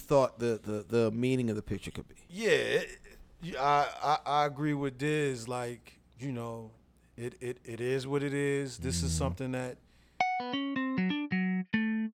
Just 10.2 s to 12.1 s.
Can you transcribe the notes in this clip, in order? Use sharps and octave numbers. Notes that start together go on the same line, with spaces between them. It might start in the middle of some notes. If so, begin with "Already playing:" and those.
F#5
B3
C#4
C4
F#3
D4
F#3
A3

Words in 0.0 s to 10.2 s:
thought the, the, the meaning of the picture could be? Yeah, it, I, I I agree with Diz. Like you know, it, it it is what it is. This is something that